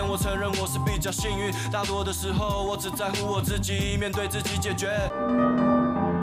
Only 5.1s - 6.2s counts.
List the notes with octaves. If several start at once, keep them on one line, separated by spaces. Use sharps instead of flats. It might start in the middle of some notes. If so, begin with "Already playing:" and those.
Already playing: C2 D5
B2
D5
F1 D#5
E2 D5
G1
F2